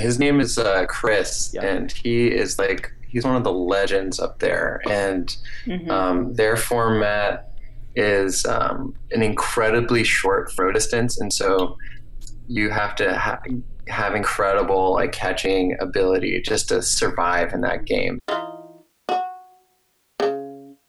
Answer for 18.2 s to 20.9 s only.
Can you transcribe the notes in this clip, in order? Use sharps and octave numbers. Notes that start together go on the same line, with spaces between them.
E3 D#4 F4
F#4
C#3